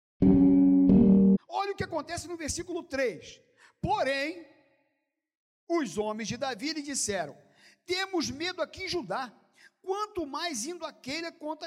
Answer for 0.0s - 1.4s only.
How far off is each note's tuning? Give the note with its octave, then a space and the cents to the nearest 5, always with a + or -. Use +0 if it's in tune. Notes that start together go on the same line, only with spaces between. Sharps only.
G3 -45 C#4 +0
G3 -15 A#3 +0